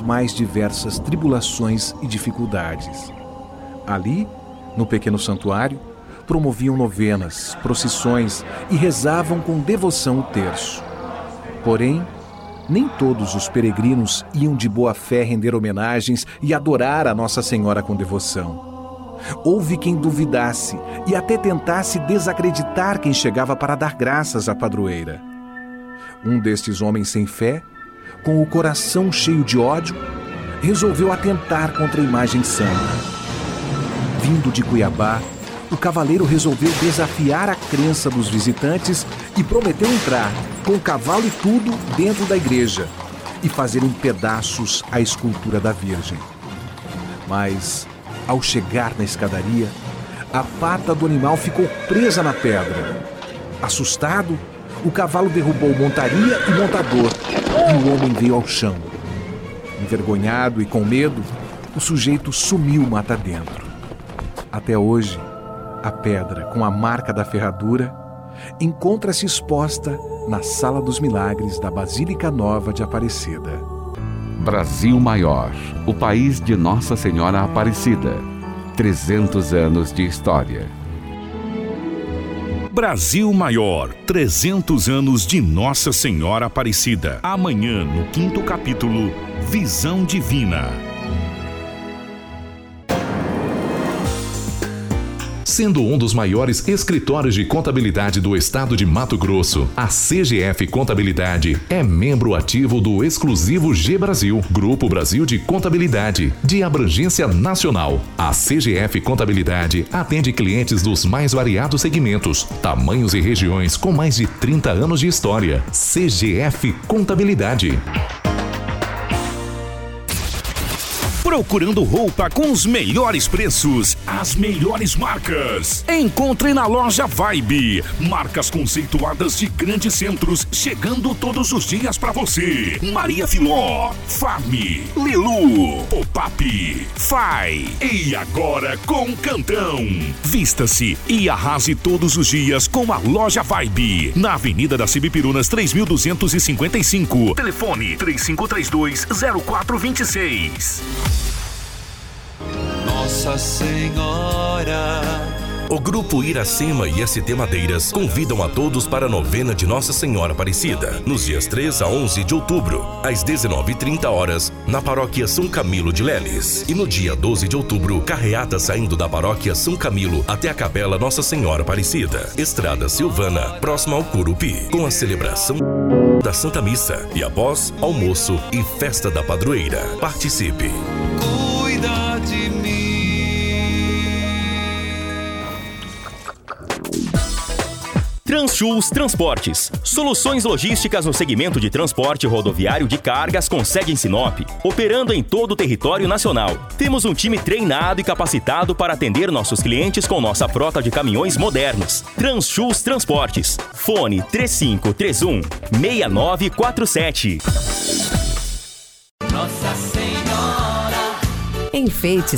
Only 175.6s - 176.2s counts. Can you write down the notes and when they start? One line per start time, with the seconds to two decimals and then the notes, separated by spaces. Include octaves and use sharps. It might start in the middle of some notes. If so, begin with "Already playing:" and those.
Already playing: F#2 C#3 G#3 C#4
175.90 E2 B2 F#3 B3